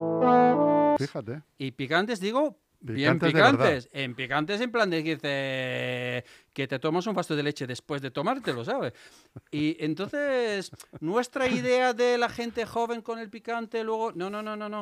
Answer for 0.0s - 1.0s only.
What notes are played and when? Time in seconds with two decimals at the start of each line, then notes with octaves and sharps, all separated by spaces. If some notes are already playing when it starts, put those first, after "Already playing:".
Already playing: A2 E3
0.22 B3
0.54 D4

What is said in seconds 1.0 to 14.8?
fíjate. Y picantes, digo, bien Picantes de verdad. picantes. En picantes en plan de que, dice, que te tomas un vaso de leche después de tomártelo, ¿sabes? Y entonces, nuestra idea de la gente joven con el picante, luego, no, no, no, no, no.